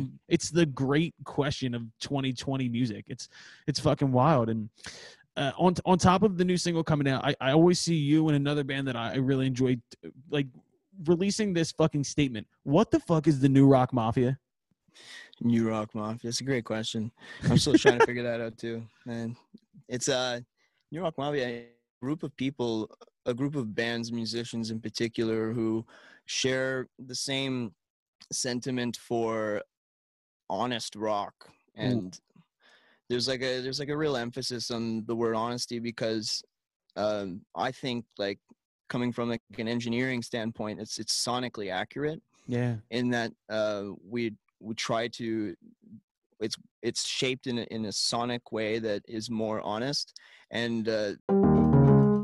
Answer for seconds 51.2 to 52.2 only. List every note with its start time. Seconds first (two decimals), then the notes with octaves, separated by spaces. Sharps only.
51.29 G3
51.43 D#2
51.58 D#2
51.73 C#3
51.87 G#3